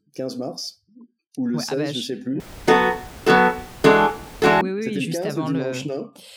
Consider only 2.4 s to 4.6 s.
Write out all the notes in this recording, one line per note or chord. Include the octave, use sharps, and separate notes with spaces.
F#3 B3 F#4 A4
F#3 B3 F#4 A4
E3 G#3 D4 F#4 A4
E3 G#3 D4 F#4 A4